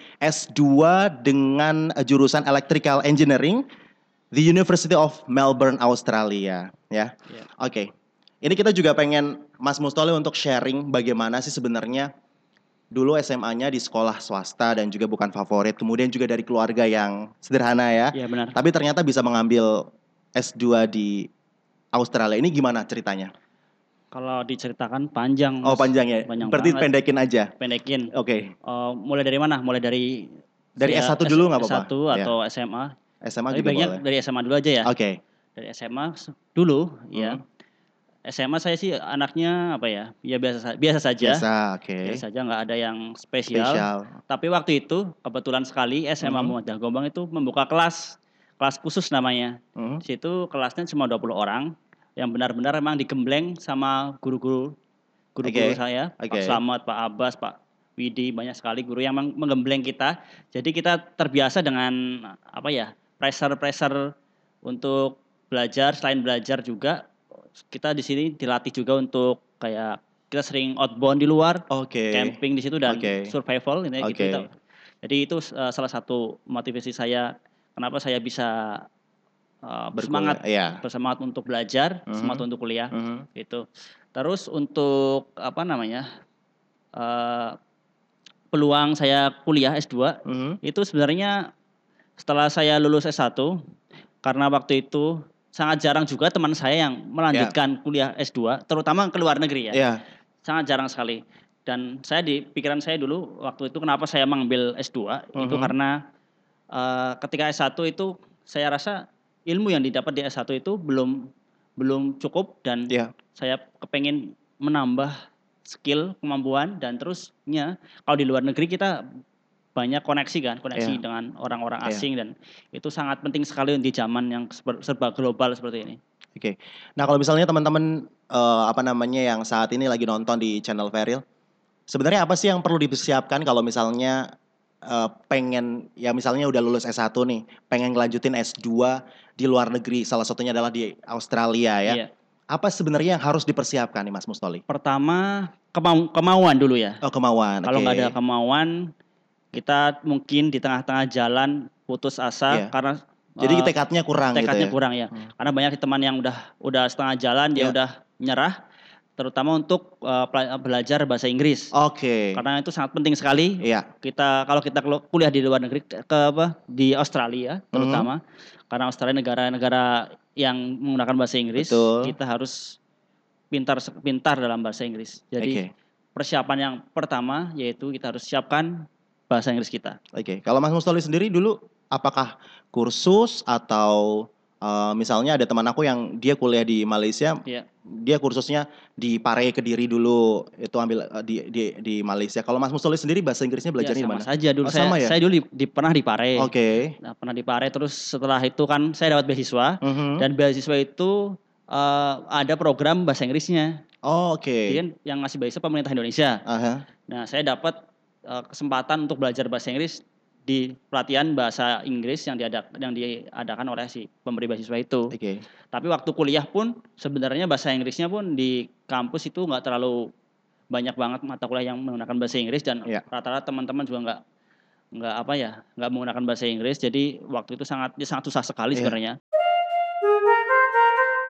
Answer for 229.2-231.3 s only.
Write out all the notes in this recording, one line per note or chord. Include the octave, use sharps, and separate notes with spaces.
D#5
F5
F5
G#4
A#4
C5
A#4
C5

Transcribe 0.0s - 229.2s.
S2 dengan eh, jurusan Electrical Engineering di University of Melbourne Australia ya. Ya. Oke. Ini kita juga pengen Mas Mustoli untuk sharing bagaimana sih sebenarnya dulu SMA-nya di sekolah swasta dan juga bukan favorit, kemudian juga dari keluarga yang sederhana ya. Iya benar. Tapi ternyata bisa mengambil S2 di Australia. Ini gimana ceritanya? Kalau diceritakan panjang. Oh, panjang ya. Panjang Berarti banget. pendekin aja. Pendekin. Oke. Eh, mulai dari mana? Mulai dari Dari saya S1 dulu nggak apa-apa? S1 atau SMA? SMA Tapi juga baiknya boleh. dari SMA dulu aja ya. Oke. Dari SMA dulu ya. Hmm. SMA saya sih anaknya apa ya? Ya biasa sa- biasa saja. Biasa, oke. Biasa saja nggak ada yang spesial. Spesial. Tapi waktu itu kebetulan sekali SMA Mhm. Muhammadiyah Gombang itu membuka kelas kelas khusus namanya. Hmm. Di situ kelasnya cuma 20 orang yang benar-benar memang digembleng sama guru-guru guru-guru Oke, saya, oke. Pak Slamet, Pak Abbas, Pak Widi, banyak sekali guru yang meng- menggembleng kita. Jadi kita terbiasa dengan apa ya? pressure-pressure untuk belajar, selain belajar juga kita di sini dilatih juga untuk kayak kita sering outbound di luar, Oke. camping di situ dan Oke. survival ini Oke. gitu. Jadi itu uh, salah satu motivasi saya kenapa saya bisa uh, bersemangat iya. bersemangat untuk belajar, Mhm. semangat untuk kuliah Mhm. gitu. Terus untuk apa namanya? uh, peluang saya kuliah S2 Mhm. itu sebenarnya setelah saya lulus S1 karena waktu itu sangat jarang juga teman saya yang melanjutkan kuliah S2 terutama ke luar negeri ya Iya. sangat jarang sekali. Dan saya di pikiran saya dulu waktu itu kenapa saya mengambil S2 itu Mhm. karena eh, ketika S1 itu saya rasa ilmu yang didapat di S1 itu belum belum cukup dan Iya. saya kepengen menambah skill, kemampuan dan terusnya kalau di luar negeri kita banyak koneksi kan, koneksi Iya. dengan orang-orang Iya. asing dan itu sangat penting sekali di zaman yang serba- global seperti ini. Oke. Nah, kalau misalnya teman-teman eh, apa namanya yang saat ini lagi nonton di channel Feril, sebenarnya apa sih yang perlu dipersiapkan kalau misalnya eh, pengen ya misalnya udah lulus S1 nih, pengen ngelanjutin S2 di luar negeri, salah satunya adalah di Australia ya. Iya. Apa sebenarnya yang harus dipersiapkan nih Mas Mustoli? Pertama kemau- kemauan dulu ya. Oh, kemauan. Kalau nggak ada kemauan, kita mungkin di tengah-tengah jalan putus asa Iya. karena Jadi eh, tekadnya kurang tekadnya gitu ya. kurang ya. Hmm. Karena banyak teman yang udah udah setengah jalan dia Iya. udah nyerah, terutama untuk pela- belajar bahasa Inggris. Oke. Karena itu sangat penting sekali. Iya. Kita kalau kita kuliah di luar negeri ke ke apa di Australia terutama karena Australia negara-negara yang menggunakan bahasa Inggris, Betul. kita harus pintar pintar dalam bahasa Inggris. Jadi Oke. persiapan yang pertama yaitu kita harus siapkan bahasa Inggris kita. Oke, kalau Mas Mustoli sendiri dulu apakah kursus atau eh, misalnya ada teman aku yang dia kuliah di Malaysia, Ya, dia kursusnya di Pare Kediri dulu, itu ambil eh, di di, di Malaysia. Kalau Mas Mustoli sendiri bahasa Inggrisnya belajarnya ya di mana? saja dulu Oh, saya sama ya? saya dulu di, di- pernah di Pare. Oke. Nah, pernah di Pare terus setelah itu kan saya dapat beasiswa Mhm. dan beasiswa itu eh, ada program bahasa Inggrisnya. Oh, oke. Jadi kan yang ngasih beasiswa pemerintah Indonesia. Aha. Nah, saya dapat eh, kesempatan untuk belajar bahasa Inggris di pelatihan bahasa Inggris yang diadak yang diadakan oleh si pemberi beasiswa itu. Oke. Tapi waktu kuliah pun sebenarnya bahasa Inggrisnya pun di kampus itu nggak terlalu banyak banget mata kuliah yang menggunakan bahasa Inggris dan Iya. rata-rata teman-teman juga nggak nggak apa ya nggak menggunakan bahasa Inggris. Jadi waktu itu sangat sangat susah sekali Iya, sebenarnya.